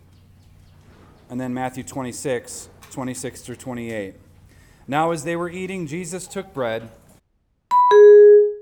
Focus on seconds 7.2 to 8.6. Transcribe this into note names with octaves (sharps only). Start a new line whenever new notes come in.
B5
G#4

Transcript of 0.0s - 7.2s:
And then Matthew 26, 26 through 28. Now, as they were eating, Jesus took bread,